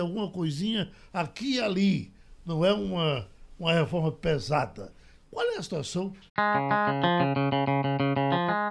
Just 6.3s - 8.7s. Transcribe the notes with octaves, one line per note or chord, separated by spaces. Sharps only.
G#3
C#3
G#3
C#3
F3
C#3
C#3
C#3
C#3
C#3
C#3
C#3
F3
G#3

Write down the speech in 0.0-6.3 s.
alguma coisinha aqui e ali. Não é uma, uma reforma pesada. Qual é a situação